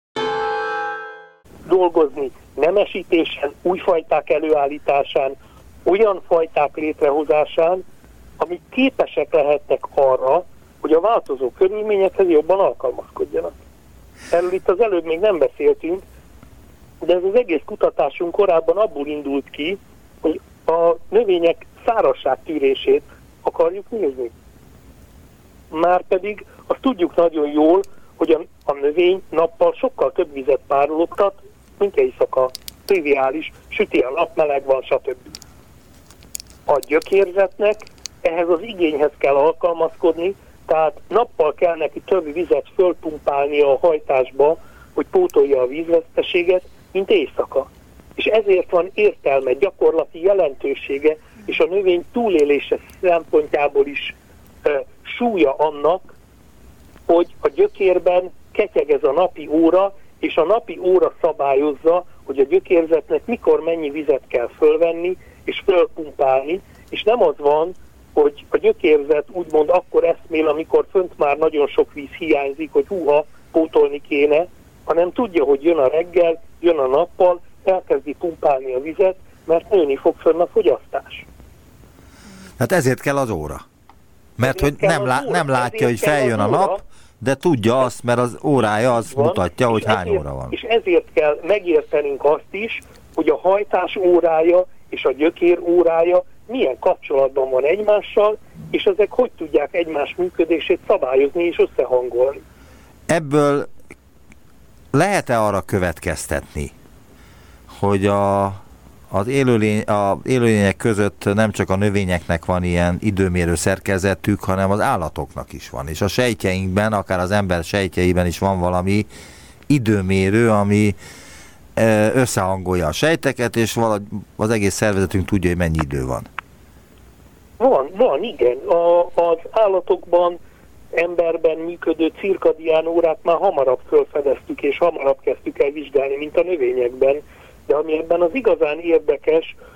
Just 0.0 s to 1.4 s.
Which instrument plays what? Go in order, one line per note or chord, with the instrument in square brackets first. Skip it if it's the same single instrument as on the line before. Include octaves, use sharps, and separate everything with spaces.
[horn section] E3 C5 G#5 [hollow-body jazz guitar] A4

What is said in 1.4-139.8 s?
dolgozni nemesítésen, új fajták előállításán, olyan fajták létrehozásán, amik képesek lehetnek arra, hogy a változó körülményekhez jobban alkalmazkodjanak. Erről itt az előbb még nem beszéltünk, de ez az egész kutatásunk korábban abból indult ki, hogy a növények szárazság tűrését akarjuk nézni. Márpedig azt tudjuk nagyon jól, hogy a, a növény nappal sokkal több vizet párologtat, mint éjszaka. triviális, süti a nap, meleg van, stb. A gyökérzetnek ehhez az igényhez kell alkalmazkodni, tehát nappal kell neki több vizet fölpumpálni a hajtásba, hogy pótolja a vízveszteséget, mint éjszaka. És ezért van értelme, gyakorlati jelentősége, és a növény túlélése szempontjából is e, súlya annak, hogy a gyökérben ketyeg ez a napi óra, és a napi óra szabályozza, hogy a gyökérzetnek mikor mennyi vizet kell fölvenni és fölpumpálni, és nem az van, hogy a gyökérzet úgymond akkor eszmél, amikor fönt már nagyon sok víz hiányzik, hogy húha, pótolni kéne, hanem tudja, hogy jön a reggel, jön a nappal, elkezdi pumpálni a vizet, mert nőni fog fönn a fogyasztás. Hát ezért kell az óra. Mert hogy nem, lá, nem látja, hogy feljön a nap, de tudja azt, mert az órája az van, mutatja, hogy hány ezért, óra van. És ezért kell megértenünk azt is, hogy a hajtás órája és a gyökér órája milyen kapcsolatban van egymással, és ezek hogy tudják egymás működését szabályozni és összehangolni. Ebből lehet-e arra következtetni, hogy a, az élőlény, a élőlények között nem csak a növényeknek van ilyen időmérő szerkezetük, hanem az állatoknak is van. És a sejtjeinkben, akár az ember sejtjeiben is van valami időmérő, ami összehangolja a sejteket, és valahogy az egész szervezetünk tudja, hogy mennyi idő van. Van, van, igen. A, az állatokban, emberben működő cirkadián órát már hamarabb felfedeztük, és hamarabb kezdtük el vizsgálni, mint a növényekben. De ami ebben az igazán érdekes,